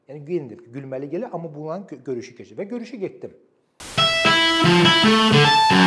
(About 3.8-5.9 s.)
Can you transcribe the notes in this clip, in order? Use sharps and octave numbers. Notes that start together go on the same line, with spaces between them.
E5
E4
F3
E4
A3
D3
A5
F#2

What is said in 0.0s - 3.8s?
Yəni yenə deyirəm ki, gülməli gəlir, amma bunların görüşü keçir və görüşə getdim.